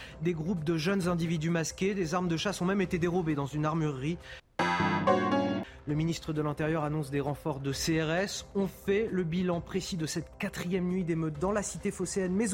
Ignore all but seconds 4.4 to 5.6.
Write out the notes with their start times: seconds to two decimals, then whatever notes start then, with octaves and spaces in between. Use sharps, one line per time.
4.59 F2
4.80 G1 G2 E3
5.07 G2 A#2 F#4 C5 C#5
5.31 C#4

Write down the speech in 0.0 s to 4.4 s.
des groupes de jeunes individus masqués. Des armes de chasse ont même été dérobées dans une armurerie.